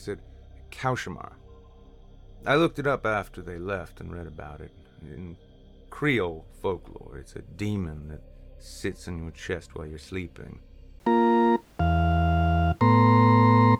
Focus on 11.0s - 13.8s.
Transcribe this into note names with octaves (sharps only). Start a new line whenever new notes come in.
A#3 F4 A#5
E2 F5
A2 B3 A#5 C6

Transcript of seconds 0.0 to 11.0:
said Cauchemar. I looked it up after they left and read about it. In Creole folklore, it's a demon that sits on your chest while you're sleeping.